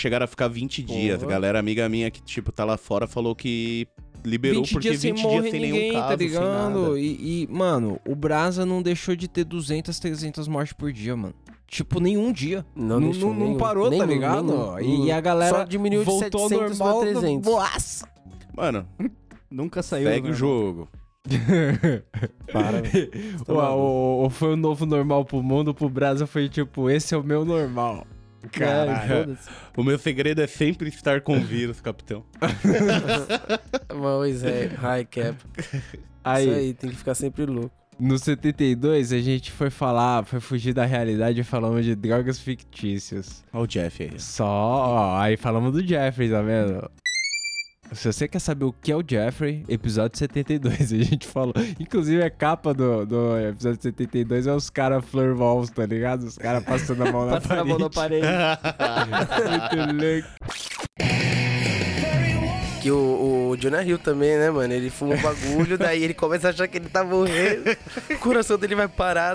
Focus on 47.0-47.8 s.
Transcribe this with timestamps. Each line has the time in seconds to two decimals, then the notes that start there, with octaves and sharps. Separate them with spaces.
47.06 B6
47.15 C7
47.24 C#7
47.33 D7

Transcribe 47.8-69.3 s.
Se você quer saber o que é o Jeffrey, episódio 72, a gente falou. Inclusive, a capa do, do episódio 72 é os caras Flor Walls, tá ligado? Os caras passando a mão na Passando a parede. mão na parede. Muito louco. Que o, o Jonah Hill também, né, mano? Ele fuma um bagulho, daí ele começa a achar que ele tá morrendo. O coração dele vai parar,